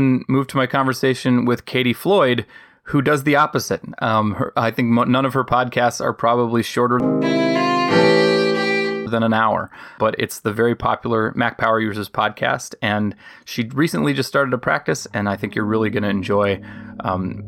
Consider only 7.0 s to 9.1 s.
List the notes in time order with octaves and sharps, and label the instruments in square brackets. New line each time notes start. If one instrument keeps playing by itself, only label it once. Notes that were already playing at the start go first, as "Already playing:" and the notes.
Already playing: [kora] C3 D#3 G#3 C4
[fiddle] E4
F4
[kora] E3 A3 C#4 [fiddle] G4
[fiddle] G4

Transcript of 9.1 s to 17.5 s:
than an hour, but it's the very popular Mac Power Users podcast. And she recently just started a practice, and I think you're really going to enjoy um,